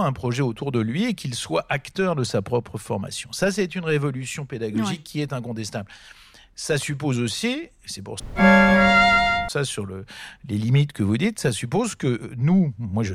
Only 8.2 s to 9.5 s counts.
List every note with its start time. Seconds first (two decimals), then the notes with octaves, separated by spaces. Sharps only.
8.38 G3 C#5 F5 A5 G#6
8.76 F5 A#5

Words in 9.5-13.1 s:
ça sur le, les limites que vous dites, ça suppose que nous, moi je